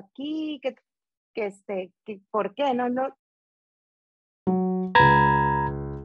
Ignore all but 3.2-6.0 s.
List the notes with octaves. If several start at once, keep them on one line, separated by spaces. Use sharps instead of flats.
F#3
C#2 B4 A#5 B5 G#6